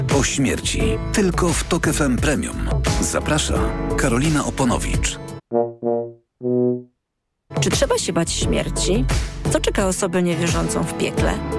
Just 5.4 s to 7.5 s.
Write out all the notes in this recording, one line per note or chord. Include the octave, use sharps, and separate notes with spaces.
A#2
A#2
B2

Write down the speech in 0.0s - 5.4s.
o śmierci. Tylko w TOK FM Premium. Zaprasza Karolina Oponowicz.